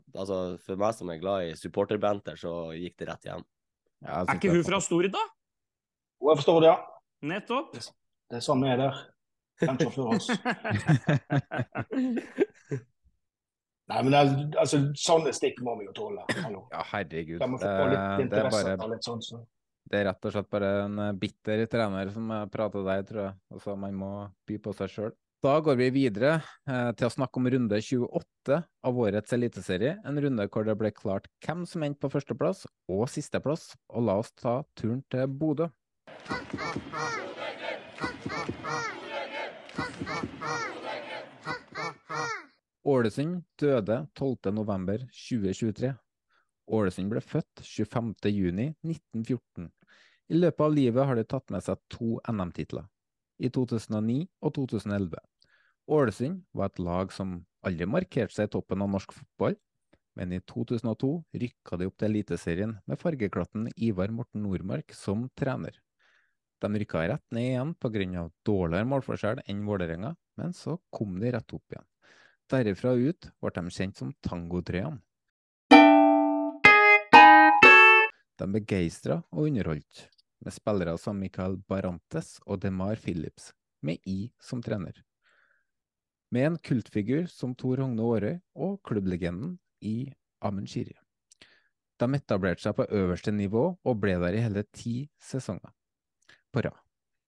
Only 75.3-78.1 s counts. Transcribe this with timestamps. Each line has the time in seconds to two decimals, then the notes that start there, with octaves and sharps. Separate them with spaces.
75.71 D4 E5 G5
76.65 G#4 D#5
77.13 D#4 G#5 A#5 B5
77.63 F#4 A4 C#5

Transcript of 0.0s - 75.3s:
altså For meg som er glad i supporterbanter, så gikk det rett hjem. Ja, er ikke hun fra Stord, da? Hun er fra Stord, ja. Nettopp. Det, det er sånn vi er der. Kanskje for oss. Nei, men altså, sånne stikk må vi jo tåle. Hallo. Ja, herregud. Det, litt det, er bare, litt sånn, så. Det er rett og slett bare en eh, bitter trener som eh, prater der, tror jeg. Altså, man må by på seg sjøl. Da går vi videre eh, til å snakke om runde 28 av årets eliteserie. En runde hvor det ble klart hvem som endte på førsteplass og sisteplass. Og la oss ta turen til Bodø. Ålesund døde 12.11.2023. Ålesund ble født 25.6.1914. I løpet av livet har de tatt med seg to NM-titler, i 2009 og 2011. Ålesund var et lag som aldri markerte seg i toppen av norsk fotball, men i 2002 rykka de opp til Eliteserien med fargeklatten Ivar Morten Nordmark som trener. De rykka rett ned igjen pga. dårligere målforskjell enn Vålerenga, men så kom de rett opp igjen. Derifra ut ble de kjent som Tangotrøyene.